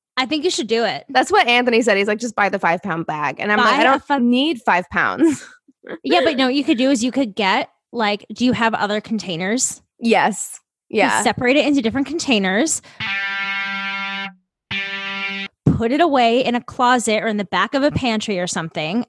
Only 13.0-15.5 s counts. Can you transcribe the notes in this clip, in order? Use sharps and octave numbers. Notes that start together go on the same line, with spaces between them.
A3
G3
G3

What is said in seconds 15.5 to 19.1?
put it away in a closet or in the back of a pantry or something.